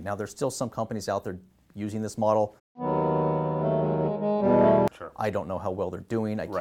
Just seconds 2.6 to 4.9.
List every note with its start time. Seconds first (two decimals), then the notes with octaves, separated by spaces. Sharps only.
2.78 D#2 D#3 F#3 B3
3.59 A3
3.78 G#3
3.99 G#3
4.19 G#3
4.39 E2 B2 G3
4.59 A3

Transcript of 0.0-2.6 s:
Now, there's still some companies out there using this model.